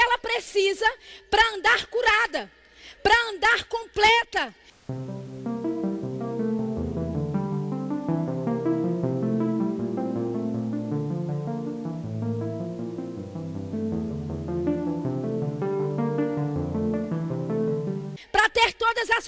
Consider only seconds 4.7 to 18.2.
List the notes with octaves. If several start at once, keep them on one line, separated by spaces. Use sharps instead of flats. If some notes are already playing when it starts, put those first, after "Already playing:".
C3
G3
C3
A#3
E4
G3
C3
A#3
A3
C3
E2
E3
D3
G3
D3
C4
D4
E3
C3
A#3
E4
F3
C3
A3
E4
G3
A#2
C4
A#2
A3
A#2
D4
D3
F3
D3
A#3
D4
E3
A2
A#3
E4
F3
A#2
C4
G2
E3
G2
A3
E2
D3
E2
F3
D4
E3
C3
A3
D3
G3
D3
A#3
D4
D3
F2
A3
D4
E3
C3
A3
D3
G3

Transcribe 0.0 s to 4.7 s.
ela precisa para andar curada para andar completa,